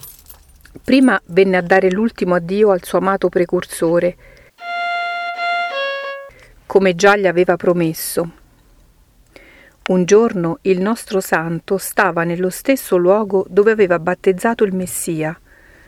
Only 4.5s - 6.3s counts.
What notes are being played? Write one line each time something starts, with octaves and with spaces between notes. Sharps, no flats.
F5
F5
C#5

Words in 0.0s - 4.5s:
Prima venne a dare l'ultimo addio al suo amato precursore,